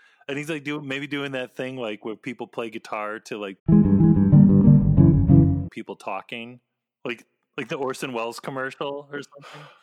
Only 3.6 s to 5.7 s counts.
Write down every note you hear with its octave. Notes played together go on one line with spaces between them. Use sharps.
E3 G#3
G2
E3 G#3
G2
D3 G3 A#3
G2
D3 G3 A#3
G#1
F#2 C#3 E3
G#1
F#2 C#3 E3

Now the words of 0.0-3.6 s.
And he's like doing maybe doing that thing like where people play guitar to like